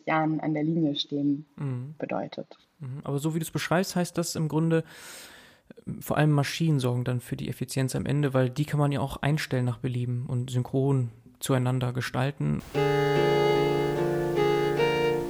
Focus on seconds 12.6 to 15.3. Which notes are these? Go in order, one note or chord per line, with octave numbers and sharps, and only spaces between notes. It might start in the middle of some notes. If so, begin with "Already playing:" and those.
D3 G#4
F3 A#3 D4
D3
F3 A#3 D4
D3 G#4
F3 A#3 D4 A#4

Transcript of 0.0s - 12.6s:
Jahren an der Linie stehen mhm. bedeutet. Mhm. Aber so wie du es beschreibst, heißt das im Grunde, äh, vor allem Maschinen sorgen dann für die Effizienz am Ende, weil die kann man ja auch einstellen nach Belieben und synchron zueinander gestalten